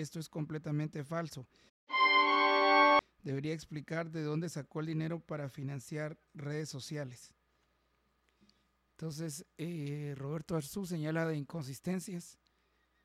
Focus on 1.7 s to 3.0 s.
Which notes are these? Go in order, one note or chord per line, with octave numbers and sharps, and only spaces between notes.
D4 G4 C6
C#6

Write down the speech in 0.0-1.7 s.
esto es completamente falso.